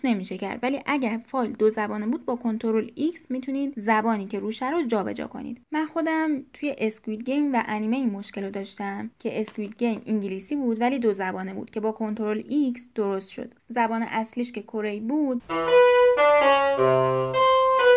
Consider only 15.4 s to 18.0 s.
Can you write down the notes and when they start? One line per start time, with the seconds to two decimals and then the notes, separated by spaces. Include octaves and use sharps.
15.48 E3
15.66 B4
16.16 D4
16.40 C#4
16.77 C3
17.34 C5
17.78 B4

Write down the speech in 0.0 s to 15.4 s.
نمیشه کرد. ولی اگر فایل دو زبانه بود با control X می‌تونید زبانی که روشه رو جابجا کنید. من خودم توی Squid Game و انیمه این مشکل رو داشتم که Squid Game انگلیسی بود ولی دو زبانه بود که با control X درست شد. زبان اصلیش که کره بود